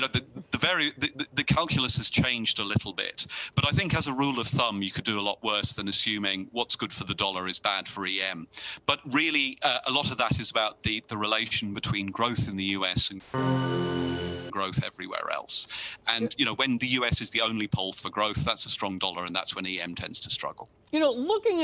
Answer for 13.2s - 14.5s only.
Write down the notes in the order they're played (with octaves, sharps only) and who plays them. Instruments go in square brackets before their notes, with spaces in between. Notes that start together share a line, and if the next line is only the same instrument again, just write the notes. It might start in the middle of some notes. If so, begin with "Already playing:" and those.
[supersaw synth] F2 F#6 [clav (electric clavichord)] C3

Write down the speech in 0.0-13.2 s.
know the the very the, the calculus has changed a little bit. But I think as a rule of thumb, you could do a lot worse than assuming what's good for the dollar is bad for EM. But really, uh, a lot of that is about the the, relation between growth in the US and